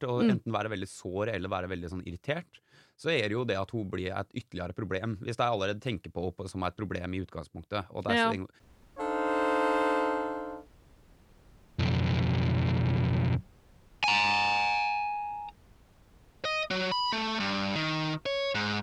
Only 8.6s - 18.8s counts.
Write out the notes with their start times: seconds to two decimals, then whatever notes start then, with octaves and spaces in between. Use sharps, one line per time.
8.98 D4 D#4 A4 C5 F5
11.79 B1 F2
14.04 G#5 A#5
16.45 D#5
16.71 F#3
16.92 B5
17.12 A3
17.40 G2
17.76 D#3
18.26 C#5
18.55 G#2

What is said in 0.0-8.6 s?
Og mm. enten være veldig sår eller være veldig sånn irritert. Så er det jo det at hun blir et ytterligere problem. Hvis jeg allerede tenker på henne som et problem i utgangspunktet. Ja.